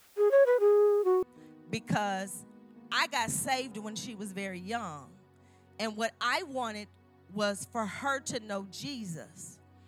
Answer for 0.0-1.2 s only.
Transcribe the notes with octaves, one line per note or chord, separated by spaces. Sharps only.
G#4
C#5
B4
G#4
F#4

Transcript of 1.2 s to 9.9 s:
because I got saved when she was very young. And what I wanted was for her to know Jesus.